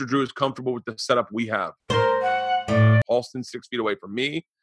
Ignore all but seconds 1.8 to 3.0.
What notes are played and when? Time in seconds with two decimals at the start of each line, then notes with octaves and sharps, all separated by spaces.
1.90 A#4 C5
2.22 F#5
2.68 A2 D5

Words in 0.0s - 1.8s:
Drew is comfortable with the setup we have.